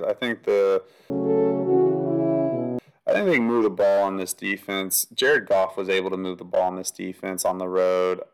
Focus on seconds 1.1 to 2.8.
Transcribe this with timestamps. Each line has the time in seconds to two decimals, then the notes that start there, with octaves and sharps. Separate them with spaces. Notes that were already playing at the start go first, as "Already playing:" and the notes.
Already playing: C#3 F#3 A3 C#4
1.25 A4
1.65 C#3 E3 C#4 F#4
2.06 E4
2.47 B2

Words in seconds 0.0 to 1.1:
I think the